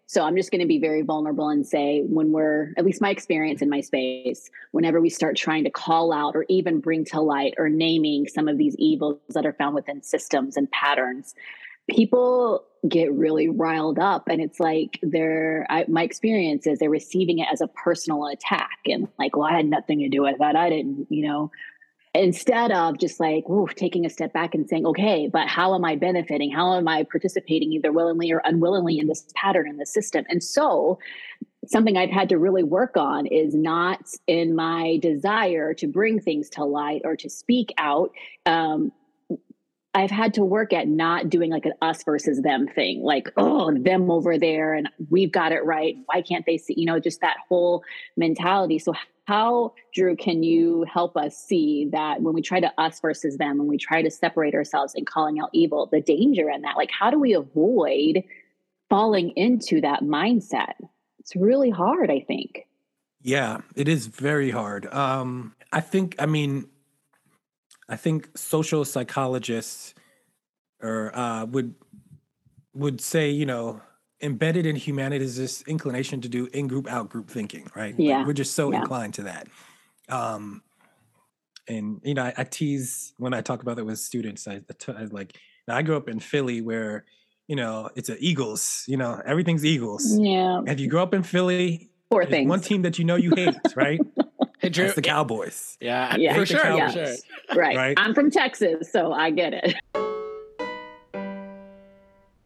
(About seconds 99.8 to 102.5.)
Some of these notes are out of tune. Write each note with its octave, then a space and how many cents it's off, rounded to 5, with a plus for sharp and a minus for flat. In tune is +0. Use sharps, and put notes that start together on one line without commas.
F#4 +30 A4 -35 C#5 +0
D#4 -15 B4 +0
G3 +0 B4 +0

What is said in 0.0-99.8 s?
So I'm just going to be very vulnerable and say when we're, at least my experience in my space, whenever we start trying to call out or even bring to light or naming some of these evils that are found within systems and patterns, people get really riled up and it's like they're I, my experience is they're receiving it as a personal attack and like well i had nothing to do with that i didn't you know instead of just like taking a step back and saying okay but how am i benefiting? How am i participating either willingly or unwillingly in this pattern in the system? And so something i've had to really work on is not in my desire to bring things to light or to speak out um, I've had to work at not doing like an us versus them thing, like, oh, them over there and we've got it right. Why can't they see, you know, just that whole mentality. So, how, Drew, can you help us see that when we try to us versus them, when we try to separate ourselves and calling out evil, the danger in that? Like, how do we avoid falling into that mindset? It's really hard, I think. Yeah, it is very hard. Um, I think, I mean, I think social psychologists or uh, would would say, you know, embedded in humanity is this inclination to do in group out group thinking, right? Yeah, like we're just so yeah. inclined to that. Um, and you know, I, I, tease when I talk about it with students. I, I like I grew up in Philly where you know it's a Eagles. You know, everything's Eagles. Yeah. If you grow up in Philly, Poor things. one team that you know you hate, right? Hey, Drew, It's the Cowboys. yeah, Yeah. for sure, for Yeah. sure. Right. Right. I'm from Texas, so I get it.